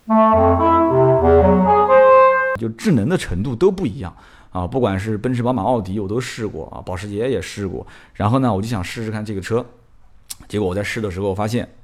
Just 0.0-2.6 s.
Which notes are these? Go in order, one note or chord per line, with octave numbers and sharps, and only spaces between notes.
A3
F2
E4
C3
E2
F#3
G#4
C5